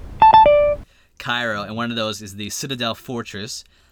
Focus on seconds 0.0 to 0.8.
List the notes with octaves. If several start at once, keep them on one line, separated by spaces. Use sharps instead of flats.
A5
A5
D5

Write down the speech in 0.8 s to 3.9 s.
Cairo, and one of those is the Citadel Fortress.